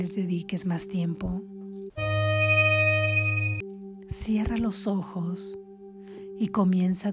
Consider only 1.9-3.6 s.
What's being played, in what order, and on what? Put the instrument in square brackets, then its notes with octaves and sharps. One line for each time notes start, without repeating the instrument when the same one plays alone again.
[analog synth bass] G#2 [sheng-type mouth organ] D#5
[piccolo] D#7